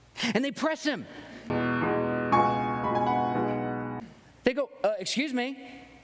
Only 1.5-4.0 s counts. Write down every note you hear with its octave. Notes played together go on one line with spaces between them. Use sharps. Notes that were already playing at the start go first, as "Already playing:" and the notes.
Already playing: E2 B2 G#3
E2 B2 G#3
C#2 B2 G#3 G#5 C#6
C#2 B2 G#3 B5
G#5
F#5 B5
B1 B2 G#3